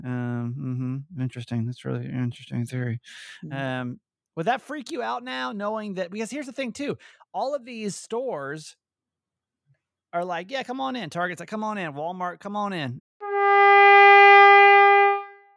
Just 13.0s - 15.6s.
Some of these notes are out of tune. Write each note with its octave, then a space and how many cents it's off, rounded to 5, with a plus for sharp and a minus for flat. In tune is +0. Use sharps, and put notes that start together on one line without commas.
G4 +40